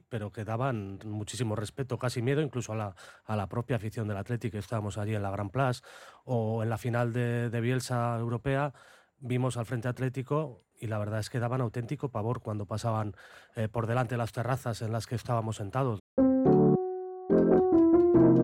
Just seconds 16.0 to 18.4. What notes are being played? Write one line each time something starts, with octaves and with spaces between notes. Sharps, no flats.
C4
D3 F#3 A3 F#4
F3 A3 C4 D#4 G4
F#4
E4
F4
C3 F3 A#3 D#4 E4